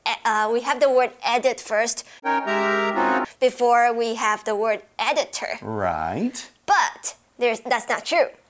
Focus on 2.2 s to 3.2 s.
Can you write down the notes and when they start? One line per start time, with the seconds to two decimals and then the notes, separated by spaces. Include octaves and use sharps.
2.25 C#4 D#4 A#4 C#5 G5
2.46 G#3 G4 A#4 E5 A#5
2.95 C4 C#4 D#4 F4 F#4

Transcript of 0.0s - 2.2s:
uh, we have the word edit first